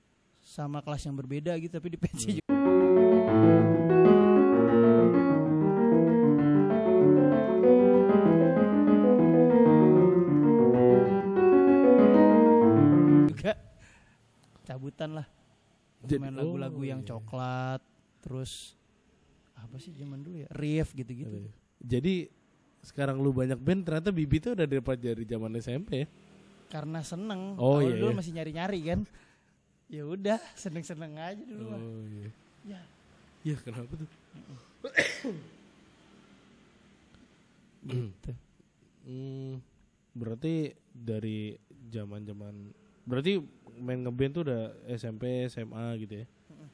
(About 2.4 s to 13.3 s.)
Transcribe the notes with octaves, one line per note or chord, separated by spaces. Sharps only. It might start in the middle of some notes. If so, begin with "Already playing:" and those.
C#4
F#3
F#3
A3
A3
A2
E3
E3
E3
F#4
G#3
F#4
C#4
A#2
A#2
A3
F3
C#4
D#3
D#3
G3
A#3
E3
A#3
D3
D3
G3
A3
F#3
D3
C4
A3
F#3
B3
G3
G3
G#3
E3
C4
G#3
D4
G#3
B3
E3
B3
A#3
D#3
F#3
F3
F3
D3
A#3
B2
B2
G3
G3
G3
F#4
C#4
C#4
B3
G#3
D#4
A#3
A#3
A2
D3
F3
D3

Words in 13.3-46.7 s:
juga cabutan lah. Jadi- main lagu-lagu oh, yang iya. coklat, terus apa sih zaman dulu ya? Riff gitu-gitu. Ada ya. Jadi sekarang lu banyak band ternyata Bibi tuh udah dapat dari zaman SMP ya. karena seneng Oh, Awal iya, dulu iya. masih nyari-nyari kan ya udah seneng-seneng aja dulu mah. Oh iya. ya Ya kenapa tuh? gitu Hmm, berarti dari zaman-zaman berarti main ngeband tuh udah SMP, SMA gitu ya.